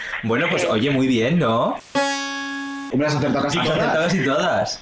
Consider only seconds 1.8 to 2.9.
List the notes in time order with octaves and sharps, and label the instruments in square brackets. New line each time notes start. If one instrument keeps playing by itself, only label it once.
[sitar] C#4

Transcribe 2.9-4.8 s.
Me has acertado casi todas. casi todas.